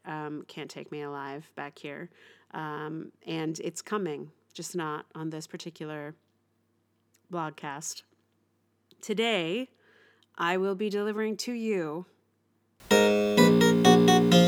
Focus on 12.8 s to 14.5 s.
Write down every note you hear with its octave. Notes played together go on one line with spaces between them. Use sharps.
G#2 A#4
A#1 B4
A#4
A#1 F#4
F#4
F3 F4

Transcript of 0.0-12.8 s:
um, Can't Take Me Alive back here, um, and it's coming, just not on this particular blogcast. Today, I will be delivering to you